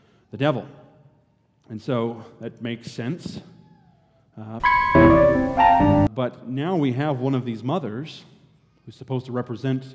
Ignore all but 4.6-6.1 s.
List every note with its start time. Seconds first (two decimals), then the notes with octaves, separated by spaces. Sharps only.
4.64 B5 C6 G#6 C#7
4.95 G#1 E2 C3 E4 C#5
5.10 D5
5.35 C4
5.57 F5 G5 A5 A#5 A#6
5.79 G#1 G2 D4